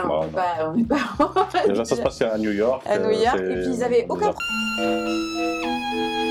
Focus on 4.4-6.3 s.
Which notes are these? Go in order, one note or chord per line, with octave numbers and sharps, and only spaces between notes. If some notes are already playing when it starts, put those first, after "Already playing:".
Already playing: F6
A3
E4 B4 D5 F5
E4 E6
B4 F5
B3 G#5
E4 A4